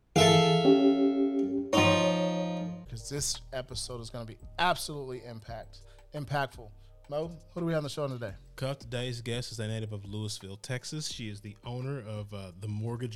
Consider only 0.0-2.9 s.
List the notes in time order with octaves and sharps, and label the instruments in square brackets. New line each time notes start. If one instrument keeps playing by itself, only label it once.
[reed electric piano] E3 G#4 [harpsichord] A4 E5 F5
[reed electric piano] C#4 G4
[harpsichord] F3 D#4 [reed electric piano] C#5